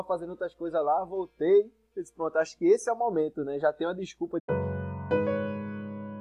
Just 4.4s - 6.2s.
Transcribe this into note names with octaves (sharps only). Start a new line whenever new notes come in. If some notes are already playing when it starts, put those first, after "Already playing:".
F#2 C#3 G#3 B4
G#2 D#3 G#3 B4
C#5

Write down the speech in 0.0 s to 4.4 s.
fazendo outras coisas lá, voltei, disse, pronto, acho que esse é o momento, né, já tenho a desculpa